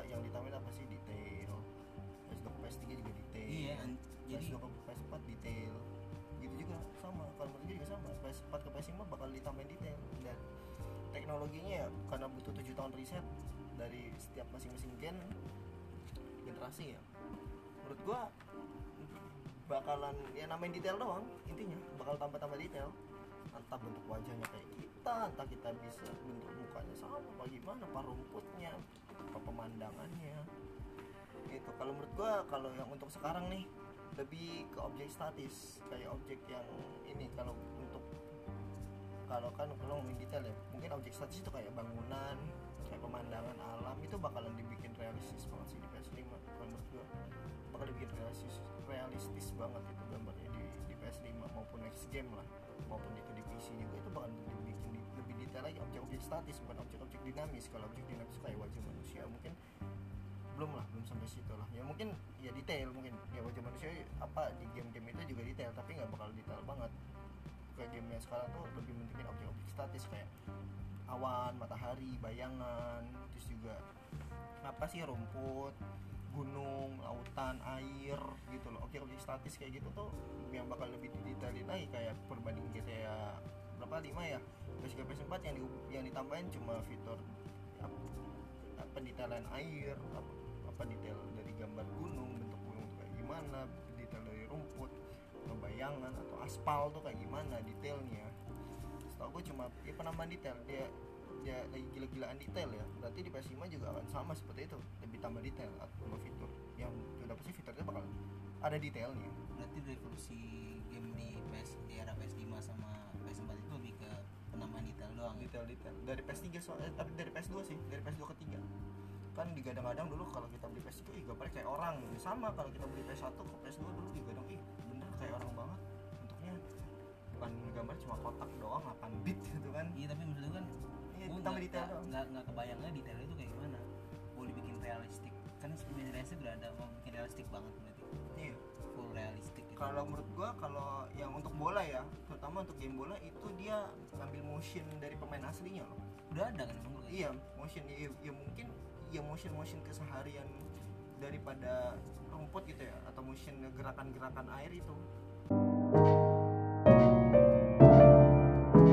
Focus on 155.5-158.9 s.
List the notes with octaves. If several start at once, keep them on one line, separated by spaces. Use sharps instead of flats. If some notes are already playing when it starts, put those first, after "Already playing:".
Already playing: G#2 D#3 G3 B3 D4
G#2 D#3 G#3
C2 A#2 F#3 C#5 D#5
C5 D5
C#2 C3 F3 A3 D4 E5
F5
D5 E5
C#3 E3 G#3